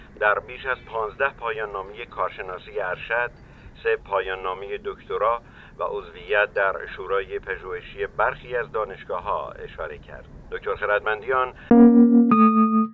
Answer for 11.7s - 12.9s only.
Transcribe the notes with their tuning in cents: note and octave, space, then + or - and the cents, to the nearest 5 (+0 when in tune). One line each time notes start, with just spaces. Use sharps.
A#3 +20 C#4 +0
A3 +0 D#6 -15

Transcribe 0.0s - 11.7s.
در بیش از 15 پایان نامه کارشناسی ارشد سه پایان نامه دکترا و عضویت در شورای پژوهشی برخی از دانشگاه ها اشاره کرد. دکتر خردمندیان